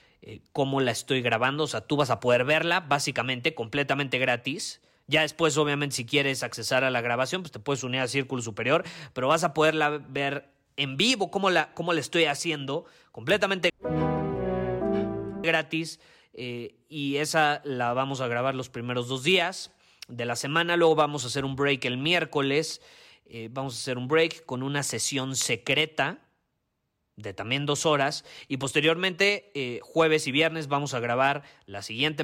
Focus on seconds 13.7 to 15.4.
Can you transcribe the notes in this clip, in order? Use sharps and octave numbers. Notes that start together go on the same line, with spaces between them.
D#2 D#3 G3 B3 B4 D#5
G4 B4
G4 B4
B1 B2 F#3
A1 A2 G3 E4 G4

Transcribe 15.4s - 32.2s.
gratis, eh, y esa la vamos a grabar los primeros dos días de la semana, luego vamos a hacer un break el miércoles, eh, vamos a hacer un break con una sesión secreta de también dos horas y posteriormente eh, jueves y viernes vamos a grabar la siguiente